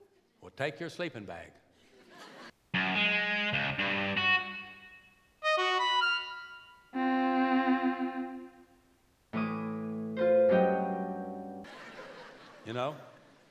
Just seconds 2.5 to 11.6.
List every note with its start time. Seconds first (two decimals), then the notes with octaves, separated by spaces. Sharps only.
2.74 F#2
2.95 G#3
3.53 C#2
3.79 G2
4.18 F#4
5.44 D#5
5.58 F#4
5.80 B5
6.01 F6
6.95 C4 F4
9.33 A2 E3 B4 D6 D#6
10.17 F4 B4 C5
10.49 G2 F#3 C#4 G4 D#5 G5